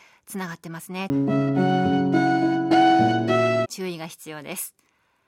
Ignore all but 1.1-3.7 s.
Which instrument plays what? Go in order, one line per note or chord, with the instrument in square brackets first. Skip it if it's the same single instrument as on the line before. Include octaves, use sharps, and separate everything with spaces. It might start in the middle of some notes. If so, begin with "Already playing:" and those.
Already playing: [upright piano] C#3
[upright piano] C#3 [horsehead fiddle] E5
[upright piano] F#3 [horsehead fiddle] F#5
[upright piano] C#3
[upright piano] E4 [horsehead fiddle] F#5
[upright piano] E4
[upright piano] E4 [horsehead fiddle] F#5
[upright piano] A#2
[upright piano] F#4 [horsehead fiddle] E5